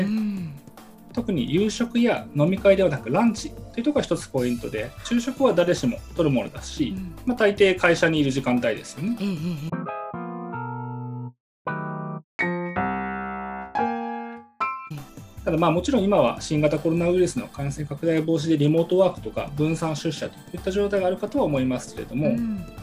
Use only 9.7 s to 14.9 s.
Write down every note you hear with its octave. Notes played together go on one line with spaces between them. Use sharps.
E3 F#3 A#3 C4
G#4 C5 D#5 E5 G#5
F3 A#3 B3 F4
B2 A4 A#4
D#3 F#3 A3 D#4 G4 B4
F3 A#6 C#7
C2
A#3 G5 G#5
C6 E6 D7